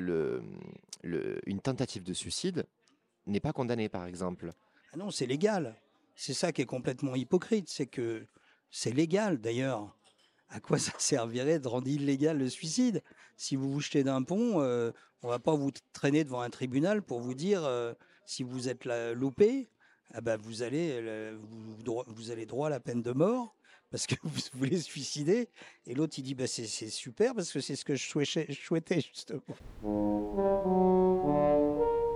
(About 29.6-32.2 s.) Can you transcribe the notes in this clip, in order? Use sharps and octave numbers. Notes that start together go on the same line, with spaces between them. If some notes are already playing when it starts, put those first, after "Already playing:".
G#2
G3
F#3
D3
A#4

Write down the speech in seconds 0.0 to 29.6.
le, le- une tentative de suicide n'est pas condamnée, par exemple. Ah non, c'est légal. C'est ça qui est complètement hypocrite, c'est que c'est légal d'ailleurs. À quoi ça servirait de rendre illégal le suicide? Si vous vous jetez d'un pont, euh, on va pas vous traîner devant un tribunal pour vous dire euh, si vous êtes là, loupé, ah ben vous allez euh, vous, allez droit à la peine de mort parce que vous voulez suicider. Et l'autre il dit bah, c'est super parce que c'est ce que je souhaitais, je souhaitais justement.